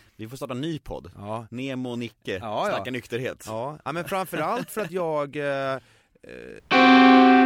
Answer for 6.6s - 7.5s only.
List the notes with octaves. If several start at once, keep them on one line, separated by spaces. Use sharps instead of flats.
C4 F#4 G4